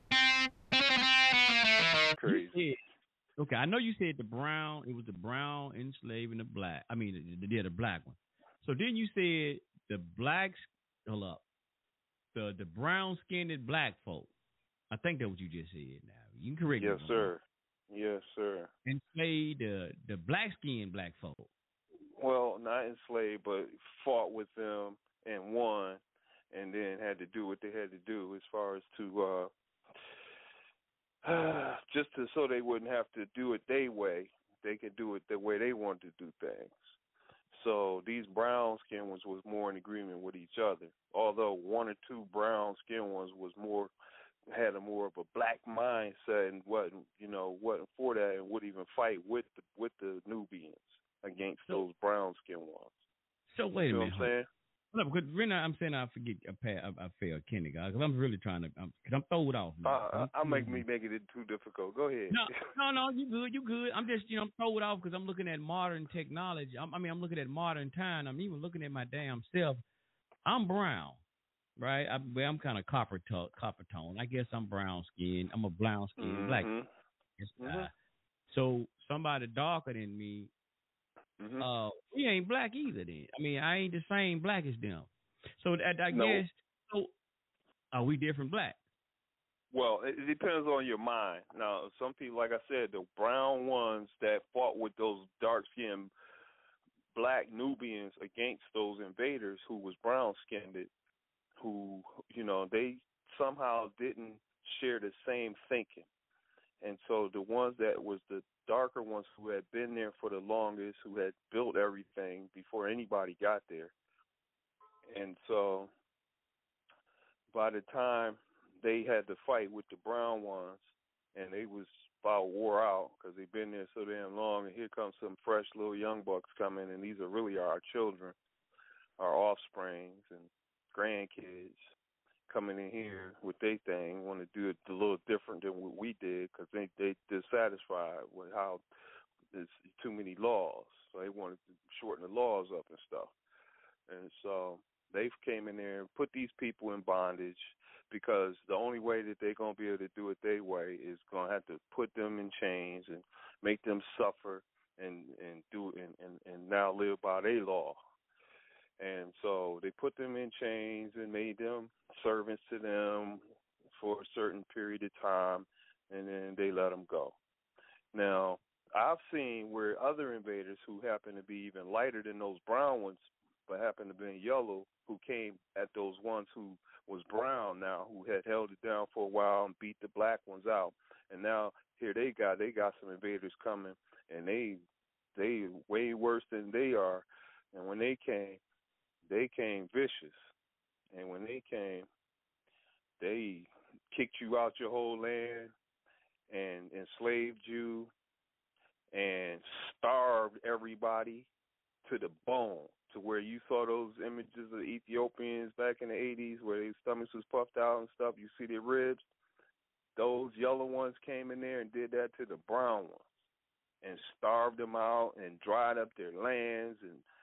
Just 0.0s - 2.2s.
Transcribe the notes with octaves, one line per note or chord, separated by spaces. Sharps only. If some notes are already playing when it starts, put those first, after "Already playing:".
C4
C4
C#4
C4
B3
C4
B3
A#3
A3
E3
D#3